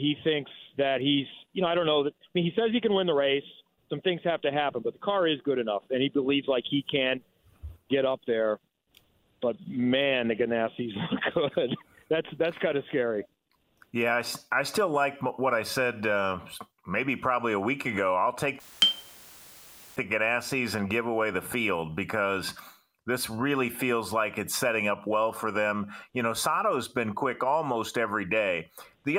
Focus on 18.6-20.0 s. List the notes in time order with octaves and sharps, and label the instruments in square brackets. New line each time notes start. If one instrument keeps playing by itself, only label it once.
[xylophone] G7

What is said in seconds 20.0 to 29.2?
the Ganassis and give away the field because this really feels like it's setting up well for them. You know, Sato's been quick almost every day. The